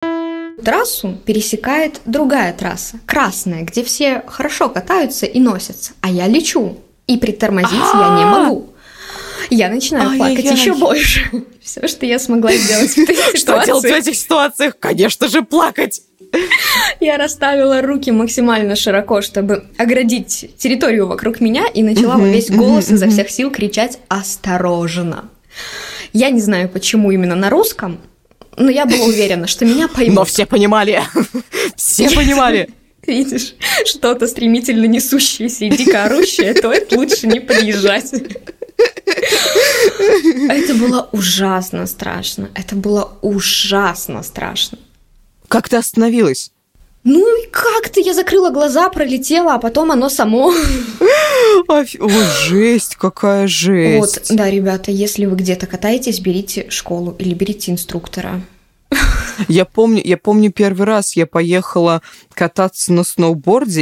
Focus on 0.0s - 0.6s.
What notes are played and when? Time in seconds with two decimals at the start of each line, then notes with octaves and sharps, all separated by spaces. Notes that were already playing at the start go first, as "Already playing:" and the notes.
0.02 E4